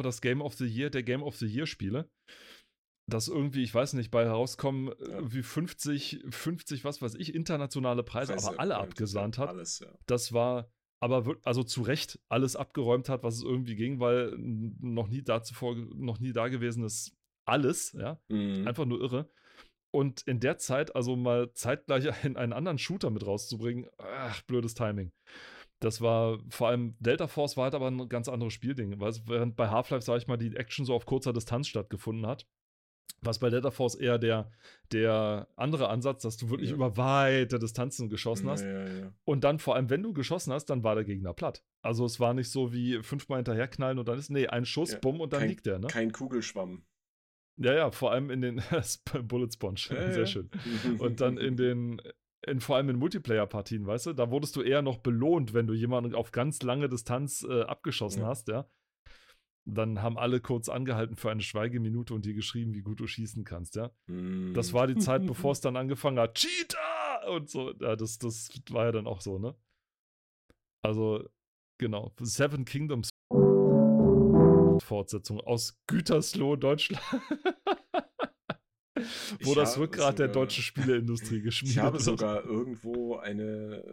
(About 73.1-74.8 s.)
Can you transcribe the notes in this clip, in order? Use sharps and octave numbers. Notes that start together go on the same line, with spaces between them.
D3 G3 B3
D3 A3 C#4
D2 C#3 G3
F#2 E3 B3 E4 G4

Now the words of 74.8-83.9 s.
Fortsetzung aus Gütersloh, Deutschland. Wo Ich das Rückgrat der sogar- deutschen Spieleindustrie geschmiedet Ich habe sogar irgendwo eine